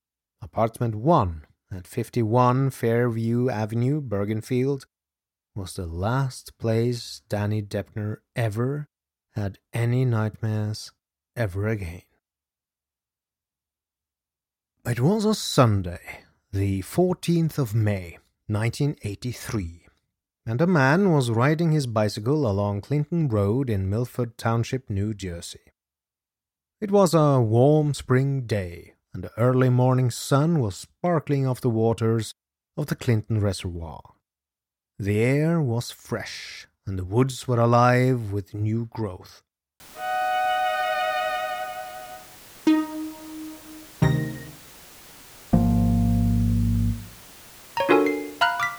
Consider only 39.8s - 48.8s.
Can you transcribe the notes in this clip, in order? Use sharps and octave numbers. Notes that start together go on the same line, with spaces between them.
D#5 F#5
D#4
D2 C3 D#3 A#6
G#1 G#2 F3 A#3
C#5 A#5
D4 F4 F#4 A4 A#4 G#5
C7
F5 A#5 B5 F6 F#6
D6 F6 B6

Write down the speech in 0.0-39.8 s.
Apartment 1 at 51 Fairview Avenue, Bergenfield, was the last place Danny Deppner ever had any nightmares ever again. It was a Sunday, the 14th of May, 1983, and a man was riding his bicycle along Clinton Road in Milford Township, New Jersey. It was a warm spring day, and the early morning sun was sparkling off the waters of the Clinton Reservoir. The air was fresh, and the woods were alive with new growth.